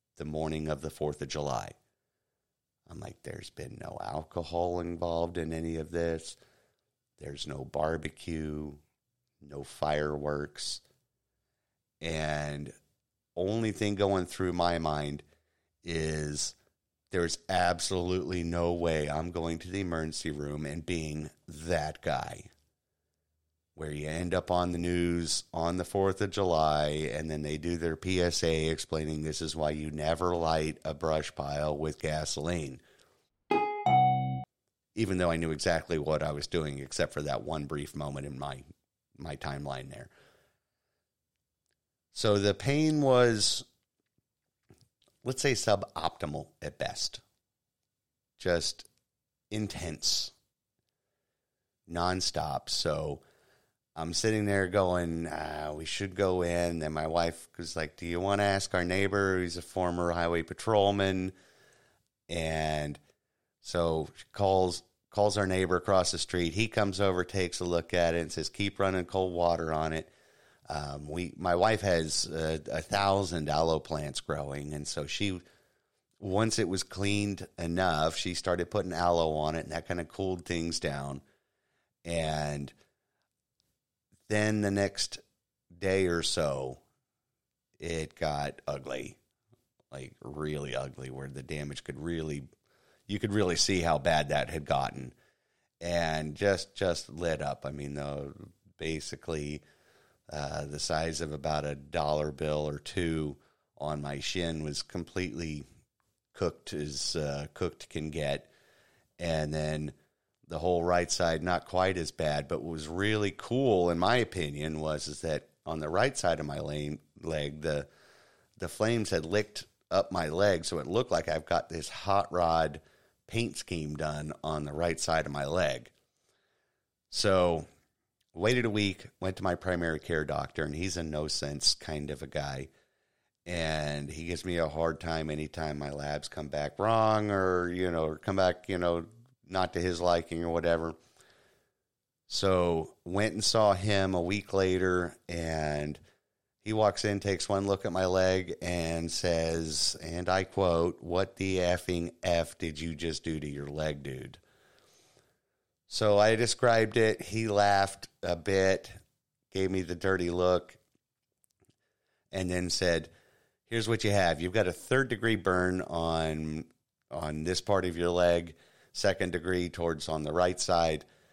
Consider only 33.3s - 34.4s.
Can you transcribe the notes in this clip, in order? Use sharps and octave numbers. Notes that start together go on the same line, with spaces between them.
G#4
C2 F#5